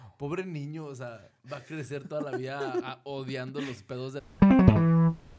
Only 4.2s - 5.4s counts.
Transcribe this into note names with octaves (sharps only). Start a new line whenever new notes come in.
G3
C4
F#3
G#2
E3